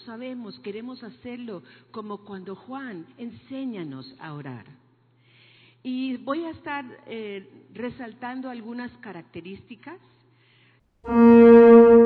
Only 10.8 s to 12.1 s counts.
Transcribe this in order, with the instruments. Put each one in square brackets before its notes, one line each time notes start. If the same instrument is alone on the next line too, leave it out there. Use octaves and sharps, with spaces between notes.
[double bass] A#3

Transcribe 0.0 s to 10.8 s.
sabemos, queremos hacerlo como cuando Juan, enséñanos a orar. Y voy a estar eh, resaltando algunas características,